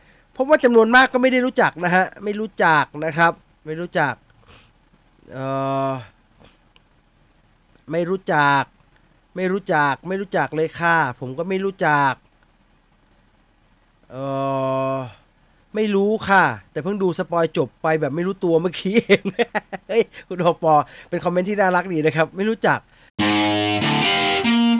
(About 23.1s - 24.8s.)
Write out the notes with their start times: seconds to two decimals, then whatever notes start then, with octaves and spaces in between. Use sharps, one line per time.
23.20 G#2
23.81 A2 D3
24.01 G4 F5
24.45 A#3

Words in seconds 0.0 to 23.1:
เพราะว่าจำนวนมากก็ไม่ได้รู้จักนะฮะ ไม่รู้จักนะครับไม่รู้จักเอ่อไม่รู้จักไม่รู้จัก ไม่รู้จักเลยค่ะ ผมก็ไม่รู้จักเออไม่รู้ค่ะ แต่เพิ่งดูสปอยจบไปแบบไม่รู้ตัวเมื่อกี้เองเฮ้ย คุณโอปอเป็นคอมเมนต์ที่น่ารักดีนะครับ ไม่รู้จัก